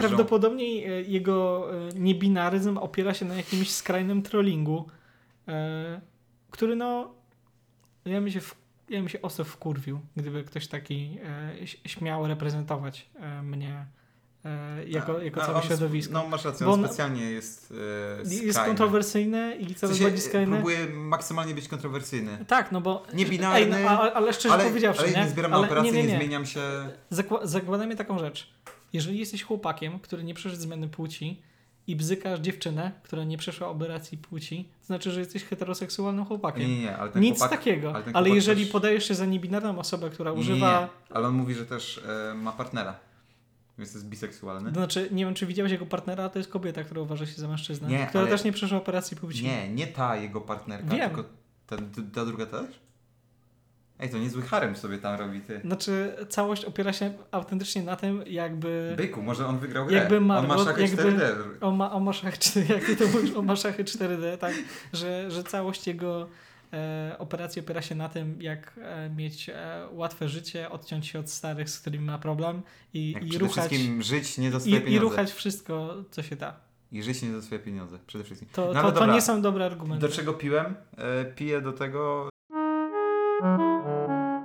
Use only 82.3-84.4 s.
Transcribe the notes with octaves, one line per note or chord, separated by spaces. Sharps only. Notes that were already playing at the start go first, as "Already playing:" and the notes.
D#4
G#4
F#3
E4
D3
C#4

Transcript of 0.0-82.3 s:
Najprawdopodobniej e, jego niebinaryzm opiera się na jakimś skrajnym trollingu, który no, ja bym się, w, ja bym się ostro wkurwił, gdyby ktoś taki e, śmiał reprezentować e, mnie e, jako, jako A, całe on- środowisko. No masz rację, on on- specjalnie jest e, jest kontrowersyjny i W coraz sensie, bardziej skrajny. próbuje maksymalnie być kontrowersyjny. Tak, no bo. Niebinarny, Ej, no, ale szczerze ale, powiedziawszy, ale nie? nie zbieram Ale operację, nie, nie, nie, nie. zmieniam się. Zakła- zakładamy taką rzecz. Jeżeli jesteś chłopakiem, który nie przeszedł zmiany płci i bzykasz dziewczynę, która nie przeszła operacji płci, to znaczy, że jesteś heteroseksualnym chłopakiem. Nie, nie, nie, ale ten Nic chłopak, takiego. ale Ale, jeżeli też- podajesz się za niebinarną osobę, która używa. nie, ale on mówi, że też e, ma partnera. Więc jest biseksualny. To znaczy, nie wiem, czy widziałeś jego partnera, to jest kobieta, która uważa się za mężczyznę. Nie, która ale- też nie przeszła operacji płci. Nie, nie ta jego partnerka, Wiem. tylko ta, ta druga też? Ej, to niezły harem sobie tam robi, ty. Znaczy, całość opiera się autentycznie na tym, jakby. Byku, może on wygrał grę. Jakby on ma Margot, szachy jakby- 4D. O, ma, o maszach 4, jak ty to mówisz, o maszachy 4D, tak? Że, że całość jego e, operacji opiera się na tym, jak e, mieć e, łatwe życie, odciąć się od starych, z którymi ma problem i, Jak i przede ruchać. wszystkim żyć nie za swoje I, pieniądze. I ruchać wszystko, co się da. I żyć nie za swoje pieniądze, przede wszystkim. To, No to, to nie są dobre argumenty. Do czego piłem? E, piję do tego